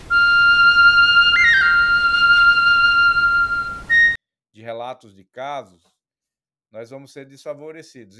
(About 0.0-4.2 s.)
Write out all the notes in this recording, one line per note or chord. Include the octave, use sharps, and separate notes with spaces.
F6
C7
A#6
G6
F6
A#6